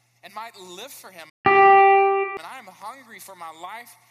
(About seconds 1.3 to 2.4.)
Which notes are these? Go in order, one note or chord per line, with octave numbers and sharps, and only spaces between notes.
G4